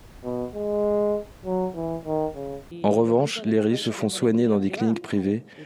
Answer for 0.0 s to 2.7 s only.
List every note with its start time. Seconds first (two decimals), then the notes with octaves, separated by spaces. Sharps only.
0.24 B2
0.54 G#3
1.45 F#3
1.75 E3
2.05 D#3
2.35 C#3